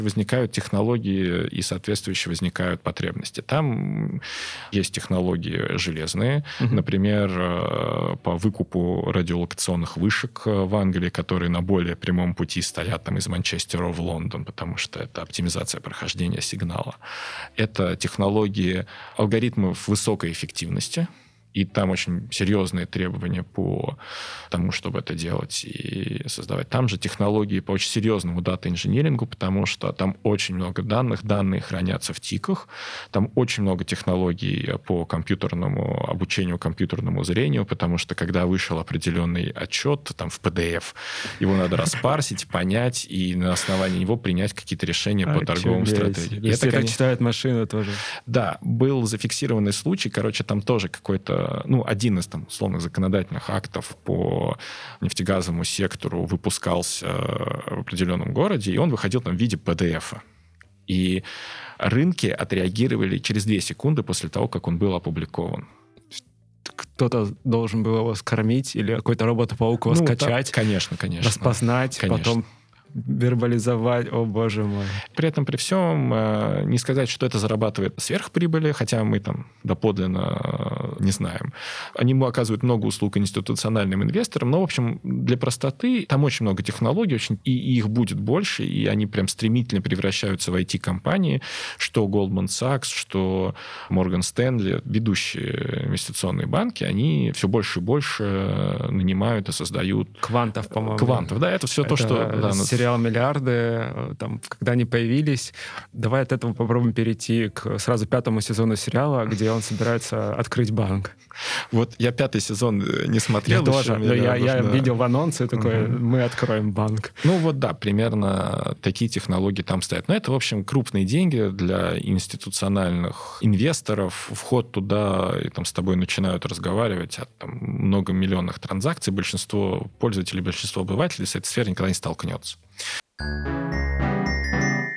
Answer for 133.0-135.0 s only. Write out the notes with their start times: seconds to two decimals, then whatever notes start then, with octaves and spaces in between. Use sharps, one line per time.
133.19 D2 F#6 G#6
133.45 C#3 E3
133.72 C#2 A#6 C7
133.99 C#3 E3 G3 B3
134.26 C#2 A#6 C7
134.44 A6 B6
134.53 C#3 E3 G3 B3
134.61 A#6 C7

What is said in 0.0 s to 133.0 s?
возникают технологии и соответствующие возникают потребности. Там есть технологии железные, uh-huh. например, э, по выкупу радиолокационных вышек э, в Англии, которые на более прямом пути стоят там из Манчестера в Лондон, потому что это оптимизация прохождения сигнала. Это технологии алгоритмов высокой эффективности, и там очень серьезные требования по тому, чтобы это делать и создавать. Там же технологии по очень серьезному дата-инжинирингу, потому что там очень много данных, данные хранятся в тиках, там очень много технологий по компьютерному обучению компьютерному зрению, потому что когда вышел определенный отчет там в PDF, его надо распарсить, понять и на основании него принять какие-то решения по торговым стратегиям. Это, конечно, читает машина тоже. Да, был зафиксированный случай, короче, там тоже какой-то ну, один из там условных законодательных актов по нефтегазовому сектору выпускался в определенном городе, и он выходил там в виде PDF. -а. И рынки отреагировали через две секунды после того, как он был опубликован кто-то должен был его скормить или какой-то робот-паук его ну, скачать. Да, конечно, конечно. Распознать, конечно. потом вербализовать, о боже мой. При этом, при всем, э, не сказать, что это зарабатывает сверхприбыли, хотя мы там доподлинно э, не знаем. Они оказывают много услуг институциональным инвесторам, но, в общем, для простоты там очень много технологий, очень, и их будет больше, и они прям стремительно превращаются в IT-компании, что Goldman Sachs, что Morgan Stanley, ведущие инвестиционные банки, они все больше и больше нанимают и создают... Квантов, по-моему. Квантов, да, это все это то, что... Да, сериал «Миллиарды», э, там, когда они появились. Давай от этого попробуем перейти к сразу пятому сезону сериала, где он собирается открыть банк. Вот я пятый сезон э, не смотрел. Я тоже, но я, я видел в анонсе такой, угу. мы откроем банк. Ну вот да, примерно такие технологии там стоят. Но это, в общем, крупные деньги для институциональных инвесторов. Вход туда, и там с тобой начинают разговаривать от там, многомиллионных транзакций. Большинство пользователей, большинство обывателей с этой сферой никогда не столкнется.